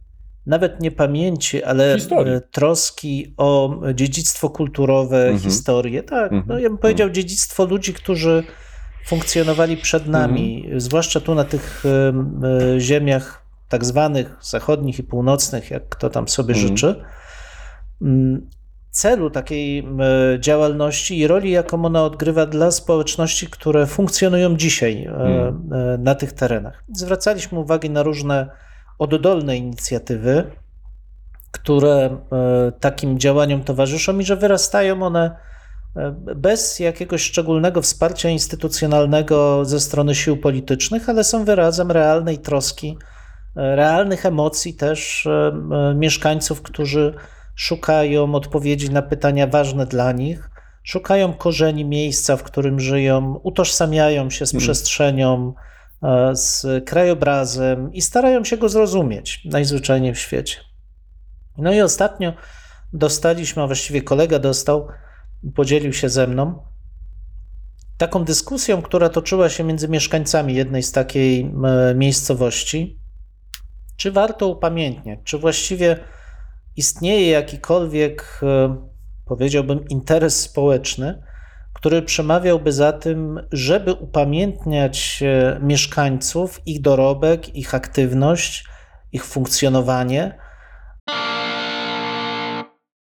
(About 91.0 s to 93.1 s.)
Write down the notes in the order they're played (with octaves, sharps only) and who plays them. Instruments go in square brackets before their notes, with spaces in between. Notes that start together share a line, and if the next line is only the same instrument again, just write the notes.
[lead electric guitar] A#3 D4